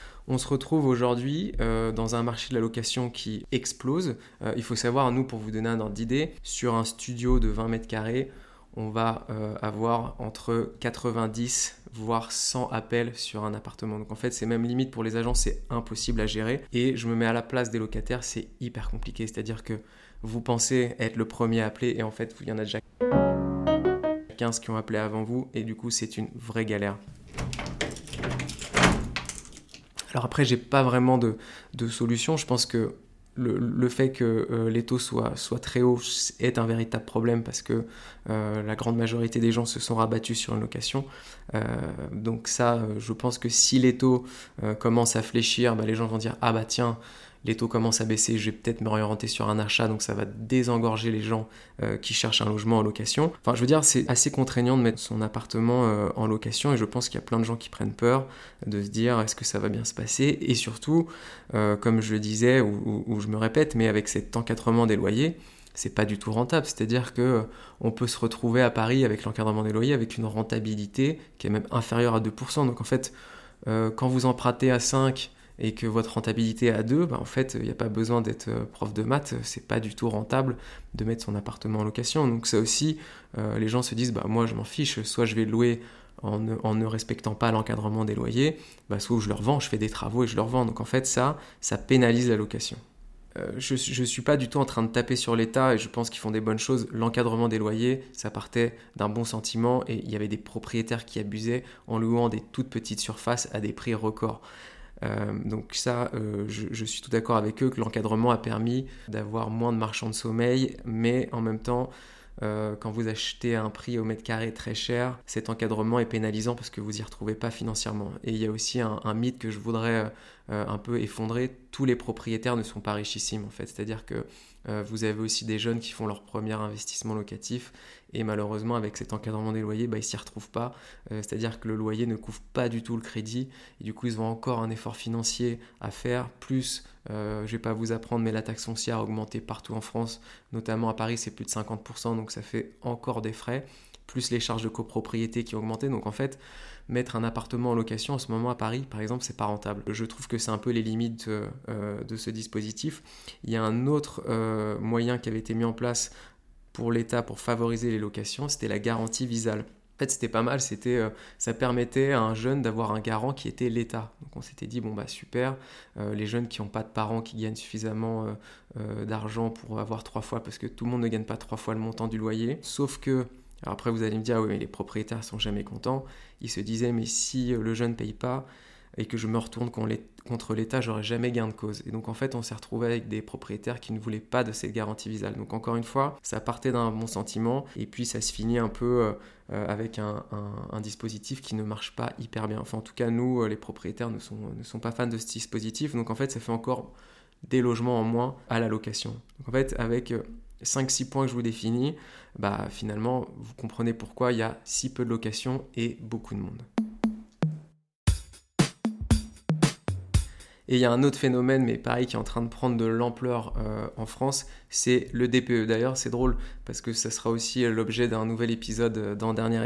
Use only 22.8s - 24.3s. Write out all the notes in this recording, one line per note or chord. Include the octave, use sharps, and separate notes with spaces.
B3
C#2 C#3 F#3 C#4
D#4
F#4
D#4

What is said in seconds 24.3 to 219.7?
15 qui ont appelé avant vous et du coup, c'est une vraie galère. Alors après, j'ai pas vraiment de, solution. Je pense que le, fait que euh, les taux soient, soient, très hauts est un véritable problème parce que euh, la grande majorité des gens se sont rabattus sur une location. Euh, donc ça, je pense que si les taux commencent à fléchir, bah, les gens vont dire ah bah tiens, les taux commencent à baisser, je vais peut-être me réorienter sur un achat, donc ça va désengorger les gens euh, qui cherchent un logement en location. Enfin, je veux dire, c'est assez contraignant de mettre son appartement euh, en location et je pense qu'il y a plein de gens qui prennent peur de se dire est-ce que ça va bien se passer? Et surtout, euh, comme je le disais ou, je me répète, mais avec cet encadrement des loyers, c'est pas du tout rentable. C'est-à-dire que on peut se retrouver à Paris avec l'encadrement des loyers avec une rentabilité qui est même inférieure à 2%. Donc en fait, quand vous empruntez à 5 et que votre rentabilité à 2, bah en fait, il n'y a pas besoin d'être euh, prof de maths, c'est pas du tout rentable de mettre son appartement en location. Donc ça aussi, euh, les gens se disent, bah moi je m'en fiche, soit je vais louer en ne, respectant pas l'encadrement des loyers, bah, soit je leur vends, je fais des travaux et je leur vends. Donc en fait, ça, ça pénalise la location. Euh, je ne suis pas du tout en train de taper sur l'État et je pense qu'ils font des bonnes choses. L'encadrement des loyers, ça partait d'un bon sentiment et il y avait des propriétaires qui abusaient en louant des toutes petites surfaces à des prix records. Euh, donc ça, euh, je, suis tout d'accord avec eux que l'encadrement a permis d'avoir moins de marchands de sommeil, mais en même temps, euh, quand vous achetez un prix au mètre carré très cher, cet encadrement est pénalisant parce que vous n'y retrouvez pas financièrement. Et il y a aussi un, mythe que je voudrais un peu effondrer. Tous les propriétaires ne sont pas richissimes en fait. C'est-à-dire que vous avez aussi des jeunes qui font leur premier investissement locatif et malheureusement, avec cet encadrement des loyers, bah, ils s'y retrouvent pas. Euh, c'est-à-dire que le loyer ne couvre pas du tout le crédit. Et du coup, ils ont encore un effort financier à faire. Plus, euh, je vais pas vous apprendre, mais la taxe foncière a augmenté partout en France. Notamment à Paris, c'est plus de 50%. Donc ça fait encore des frais. Plus les charges de copropriété qui ont augmenté. Donc en fait, mettre un appartement en location en ce moment à Paris, par exemple, c'est pas rentable. Je trouve que c'est un peu les limites euh, de ce dispositif. Il y a un autre moyen qui avait été mis en place pour l'État pour favoriser les locations, c'était la garantie visale. En fait, c'était pas mal, c'était, euh, ça permettait à un jeune d'avoir un garant qui était l'État. Donc on s'était dit, bon bah super, euh, les jeunes qui n'ont pas de parents qui gagnent suffisamment euh, d'argent pour avoir trois fois, parce que tout le monde ne gagne pas trois fois le montant du loyer. Sauf que, alors après vous allez me dire, oui mais les propriétaires sont jamais contents. Ils se disaient, mais si le jeune paye pas, et que je me retourne contre l'État, j'aurais jamais gain de cause. Et donc en fait, on s'est retrouvé avec des propriétaires qui ne voulaient pas de cette garantie visale. Donc encore une fois, ça partait d'un bon sentiment et puis ça se finit un peu euh, euh, avec un, dispositif qui ne marche pas hyper bien. Enfin en tout cas, nous, euh, les propriétaires, ne sont, ne pas fans de ce dispositif. Donc en fait, ça fait encore des logements en moins à la location. En fait, avec 5-6 points que je vous définis, bah finalement, vous comprenez pourquoi il y a si peu de locations et beaucoup de monde. Et il y a un autre phénomène, mais pareil, qui est en train de prendre de l'ampleur euh, en France, c'est le DPE. D'ailleurs, c'est drôle parce que ça sera aussi l'objet d'un nouvel épisode euh, dans Dernier